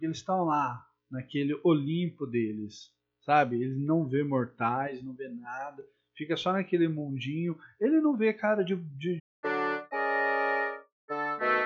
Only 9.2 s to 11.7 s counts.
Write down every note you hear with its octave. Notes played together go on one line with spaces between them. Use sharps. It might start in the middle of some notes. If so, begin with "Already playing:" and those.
D3 F#3 D4
C#4 G#4 A#4 D5 D#5
D3 A4
B2 D#3 A3